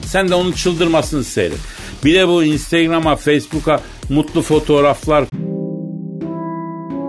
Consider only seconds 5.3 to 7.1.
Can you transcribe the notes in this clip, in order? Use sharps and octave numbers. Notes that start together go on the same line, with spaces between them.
D#3 E3 G3 C4
E4
C#4 F4